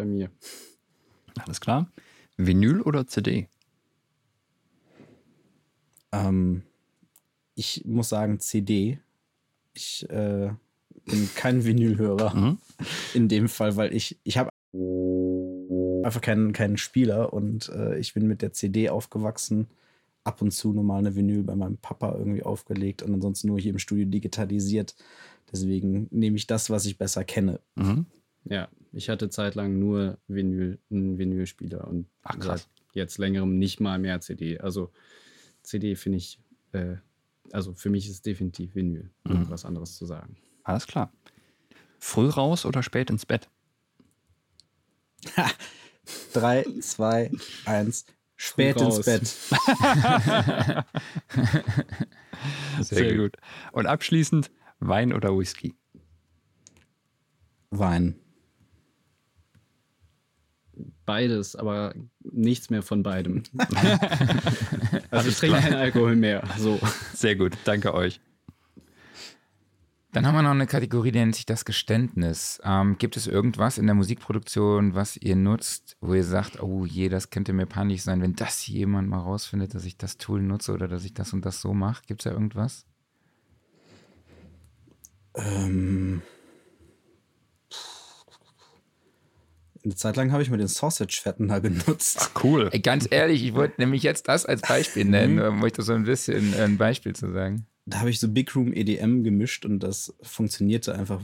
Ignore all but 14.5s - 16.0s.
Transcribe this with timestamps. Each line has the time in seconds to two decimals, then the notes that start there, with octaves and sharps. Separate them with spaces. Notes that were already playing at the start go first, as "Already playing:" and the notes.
14.74 F#2
15.70 F#2